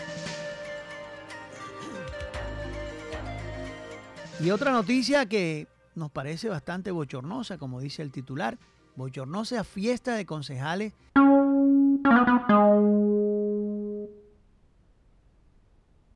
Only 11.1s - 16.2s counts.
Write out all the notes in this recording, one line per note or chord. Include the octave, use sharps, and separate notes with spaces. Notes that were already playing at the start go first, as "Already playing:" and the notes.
C#4
C#4
A#3
B3
B3
G#3